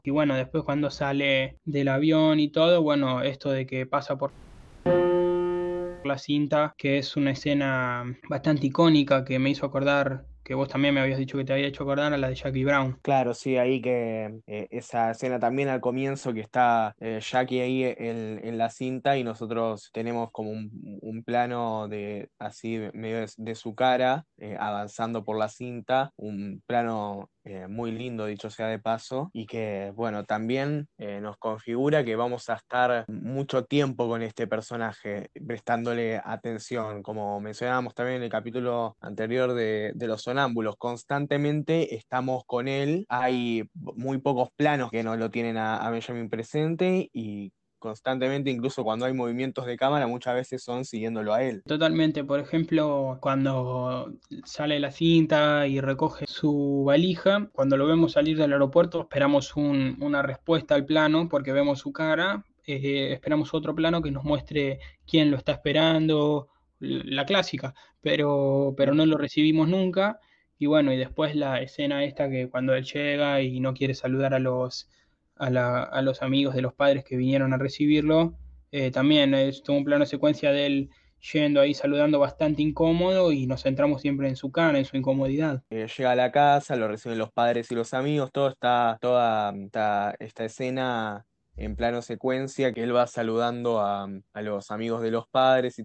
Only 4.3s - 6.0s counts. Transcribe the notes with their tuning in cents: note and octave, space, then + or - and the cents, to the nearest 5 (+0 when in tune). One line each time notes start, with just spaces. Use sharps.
F3 +20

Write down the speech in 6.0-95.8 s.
la cinta, que es una escena bastante icónica que me hizo acordar que vos también me habías dicho que te había hecho acordar a la de Jackie Brown. Claro, sí, ahí que eh, esa escena también al comienzo que está eh, Jackie ahí en, en, la cinta y nosotros tenemos como un, plano de así medio de su cara eh, avanzando por la cinta, un plano eh, muy lindo, dicho sea de paso, y que, bueno, también eh, nos configura que vamos a estar mucho tiempo con este personaje, prestándole atención, como mencionábamos también en el capítulo anterior de, los sonámbulos, constantemente estamos con él, hay muy pocos planos que no lo tienen a, a Benjamin presente y constantemente, incluso cuando hay movimientos de cámara, muchas veces son siguiéndolo a él. Totalmente, por ejemplo, cuando sale la cinta y recoge su valija, cuando lo vemos salir del aeropuerto, esperamos un, una respuesta al plano porque vemos su cara, eh, esperamos otro plano que nos muestre quién lo está esperando, la clásica, pero, pero no lo recibimos nunca. Y bueno, y después la escena esta que cuando él llega y no quiere saludar a los a, los amigos de los padres que vinieron a recibirlo. Eh, también es todo un plano de secuencia de él yendo ahí saludando bastante incómodo y nos centramos siempre en su cara, en su incomodidad. Eh, llega a la casa, lo reciben los padres y los amigos, todo está, toda esta, esta escena en plano secuencia, que él va saludando a, a, los amigos de los padres y